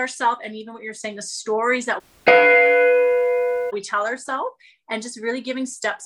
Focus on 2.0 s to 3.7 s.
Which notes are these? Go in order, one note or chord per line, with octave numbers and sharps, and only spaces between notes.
B4 F5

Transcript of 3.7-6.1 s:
we tell ourselves, and just really giving steps